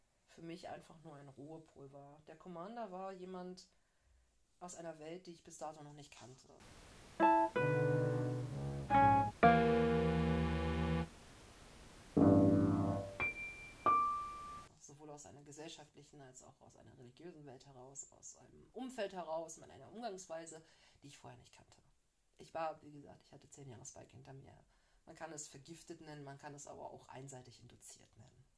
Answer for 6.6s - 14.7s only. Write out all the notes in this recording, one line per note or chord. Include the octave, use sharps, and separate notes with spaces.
E4 A5
B2 D3 D#3 B4
C#2
A#1 G#2 C#4 D4 G#5
D#2 E3 A#3
A1 G2
D7
D6